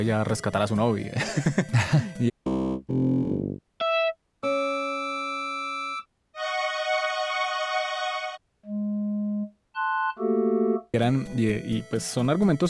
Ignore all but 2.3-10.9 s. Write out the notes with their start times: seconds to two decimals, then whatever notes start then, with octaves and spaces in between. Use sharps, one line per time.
2.46 C2
2.89 F1 C3
3.25 G1
3.81 E5
4.43 C#4 D6 E6
6.33 D#5 F#5 C#6
8.65 G#3
9.75 A5 C6 F#6
10.19 A3 A#3 F#4 G4 A4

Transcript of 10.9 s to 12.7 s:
eran, y, pues son argumentos